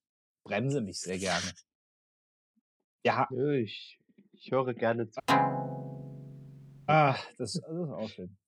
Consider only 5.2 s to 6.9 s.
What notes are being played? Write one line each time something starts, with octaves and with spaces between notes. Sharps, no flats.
C#3 E3 F#3 G#3 B3 C4